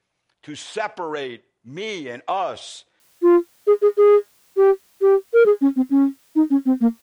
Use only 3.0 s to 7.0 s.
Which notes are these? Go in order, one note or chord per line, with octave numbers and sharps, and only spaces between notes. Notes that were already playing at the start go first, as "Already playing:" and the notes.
F4
G#4
G#4
G#4
G4
G4
A#4
G#4
C#4
C4
C#4
D#4
C#4
C4
A#3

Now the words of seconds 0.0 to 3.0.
to separate me and us